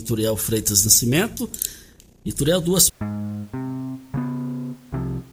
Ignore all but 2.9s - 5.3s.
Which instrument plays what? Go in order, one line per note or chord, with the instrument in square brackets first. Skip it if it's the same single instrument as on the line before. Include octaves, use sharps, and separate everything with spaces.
[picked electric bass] G#2
C3
C#3 A#3 B3
C2 C3 E3 F3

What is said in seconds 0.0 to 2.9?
Turiel Freitas Nascimento. E Turiel, duas